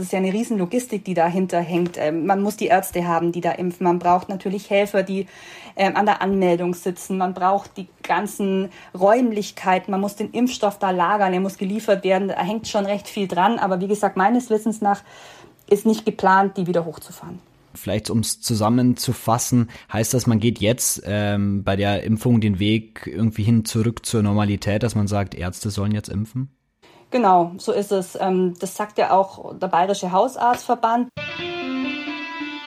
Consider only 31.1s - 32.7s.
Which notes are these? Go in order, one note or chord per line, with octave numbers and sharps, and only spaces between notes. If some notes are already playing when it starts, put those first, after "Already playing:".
D4
E4
F4
C4
D4
E4
D4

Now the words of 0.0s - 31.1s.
Es ist ja eine riesen Logistik, die dahinter hängt. Ähm, man muss die Ärzte haben, die da impfen. Man braucht natürlich Helfer, die ähm, an der Anmeldung sitzen. Man braucht die ganzen Räumlichkeiten. Man muss den Impfstoff da lagern. Er muss geliefert werden. Da hängt schon recht viel dran. Aber wie gesagt, meines Wissens nach ist nicht geplant, die wieder hochzufahren. Vielleicht um es zusammenzufassen, heißt das, man geht jetzt ähm, bei der Impfung den Weg irgendwie hin zurück zur Normalität, dass man sagt, Ärzte sollen jetzt impfen? Genau, so ist es. Ähm, das sagt ja auch der Bayerische Hausarztverband.